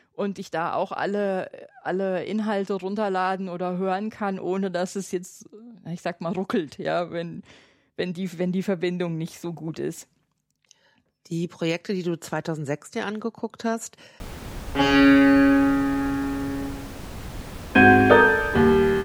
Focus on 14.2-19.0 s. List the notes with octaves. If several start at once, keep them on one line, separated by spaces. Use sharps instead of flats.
C#3 C#4
G#2 C4 F#4 G6 G#6 D#7
A4 A#4 D5 D#6 G6
D#2 G3